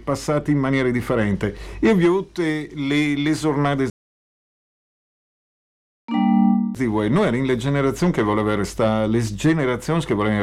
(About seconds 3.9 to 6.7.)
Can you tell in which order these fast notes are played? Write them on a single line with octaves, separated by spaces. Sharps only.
A#3 D4 G3